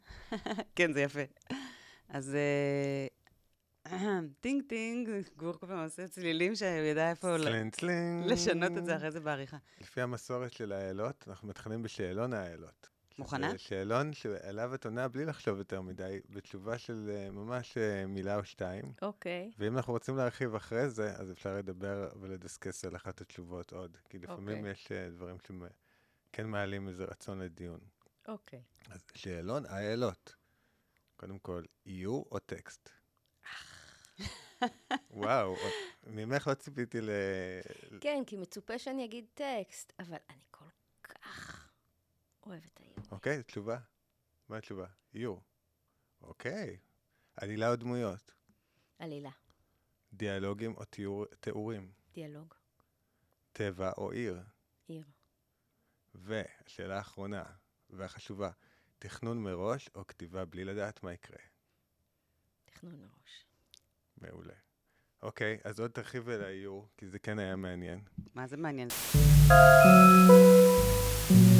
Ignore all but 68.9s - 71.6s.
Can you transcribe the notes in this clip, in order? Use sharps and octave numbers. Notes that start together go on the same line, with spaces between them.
A1 D3
C5 E5 F5 D#6 F6 G#6
F#3 E6 D#7
B4 B5
G#1
A#2 F#3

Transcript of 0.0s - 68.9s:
כן, זה יפה. אז טינג טינג, גור כל פעם עושה צלילים שהוא ידע איפה ל- צלינג צלינג. לשנות את זה אחרי זה בעריכה. לפי המסורת של האלות, אנחנו מתחילים בשאלון האלות. מוכנה? שאלון שאליו את עונה בלי לחשוב יותר מדי, בתשובה של אה, ממש אה, מילה או שתיים. אוקיי. ואם אנחנו רוצים להרחיב אחרי זה, אז אפשר לדבר ולדסקס על אחת התשובות עוד. כי לפעמים אוקיי. יש אה, דברים שכן מעלים איזה רצון לדיון. אוקיי. אז שאלון האלות. קודם כל, איור או טקסט? וואו, ממך לא ציפיתי ל... כן, כי מצופה שאני אגיד טקסט, אבל אני כל כך אוהבת היום. אוקיי, תשובה. מה התשובה? איור. אוקיי. עלילה או דמויות? עלילה, דיאלוגים או תיאור, תיאורים? דיאלוג, טבע או עיר? עיר. והשאלה האחרונה והחשובה, תכנון מראש או כתיבה בלי לדעת מה יקרה? תכנון מראש. מעולה. אוקיי, אז עוד תרחיב אל האיור, כי זה כן היה מעניין. מה זה מעניין?